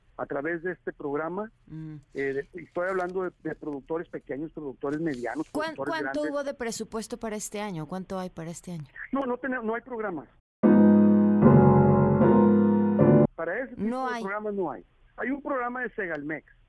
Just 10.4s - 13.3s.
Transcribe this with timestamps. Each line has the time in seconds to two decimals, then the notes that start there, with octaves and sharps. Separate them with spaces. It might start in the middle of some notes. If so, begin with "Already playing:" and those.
10.63 G#2 F3 B3 D#4
11.42 F#1 F#2 D3 G#3 B3
12.20 G#2 F3 B3 F4 A#4
12.99 D2 D3 F3 B3 D4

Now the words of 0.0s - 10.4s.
a través de este programa. Mm. Eh, estoy hablando de, productores pequeños, productores medianos. ¿Cuánto hubo de presupuesto para este año? ¿Cuánto hay para este año? No, no, tenemos, no hay programas.